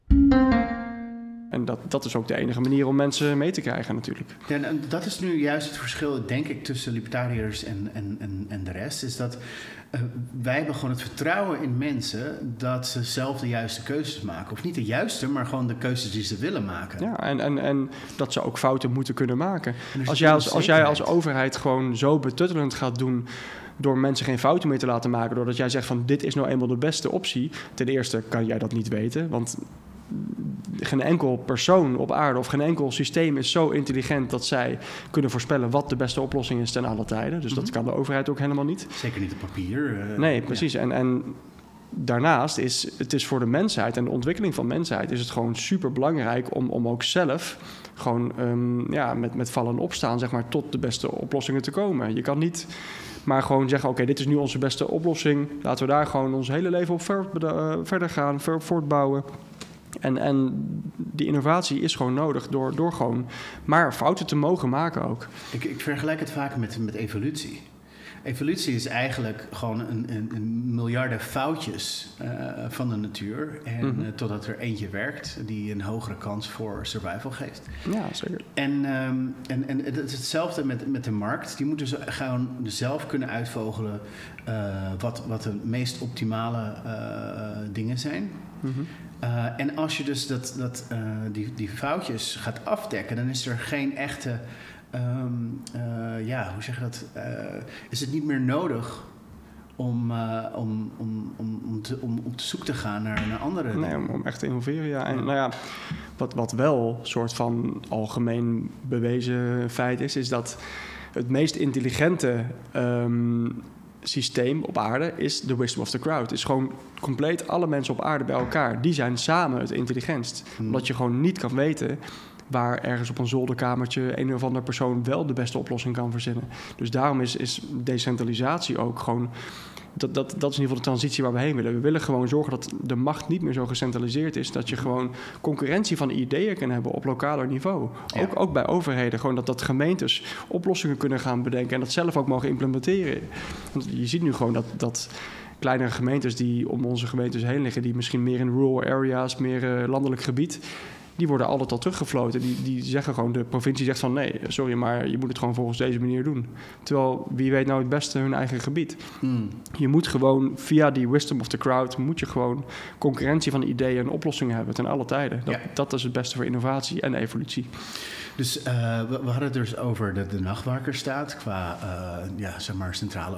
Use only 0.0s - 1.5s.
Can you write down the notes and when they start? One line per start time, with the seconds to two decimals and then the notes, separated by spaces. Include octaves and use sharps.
0.10 C#4
0.31 C4
0.51 A#3